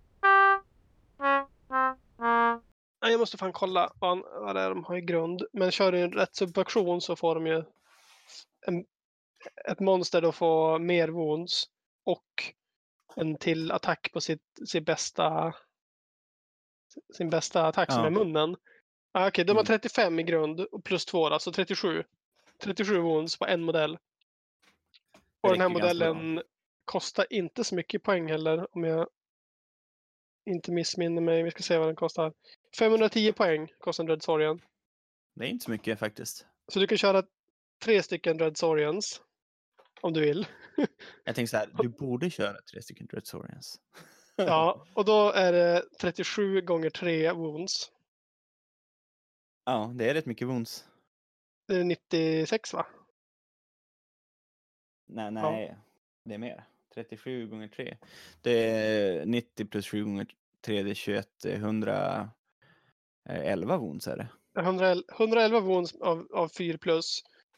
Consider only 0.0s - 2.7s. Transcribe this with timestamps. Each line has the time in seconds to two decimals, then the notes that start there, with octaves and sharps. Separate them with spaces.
0.24 G4
1.22 C#4
1.72 C4
2.22 A#3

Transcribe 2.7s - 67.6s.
Jag måste fan kolla vad, vad det är de har i grund. Men kör du en rätt subversion så får de ju en, ett monster då får mer wounds. Och en till attack på sitt, sitt bästa sin bästa attack som Ja. är munnen. Ah, Okej, de har Mm. 35 i grund och plus 2 alltså 37. 37 wounds på en modell. Och den här modellen kostar inte så mycket poäng heller om jag inte missminner mig. Vi ska se vad den kostar. 510 poäng kostar en Dreadsorian. Det är inte så mycket faktiskt. Så du kan köra tre stycken Dreadsorians. Om du vill. Jag tänker så här, du borde köra tre stycken Dreadsorians. Ja, och då är det 37 gånger 3 wounds. Ja, det är rätt mycket wounds. Det är 96 va? Nej, nej. Det är mer. 37 gånger 3. Det är 90 plus 7 gånger 3, det är 21. det är 111 wounds är det. 111, 111 wounds av, av 4 plus.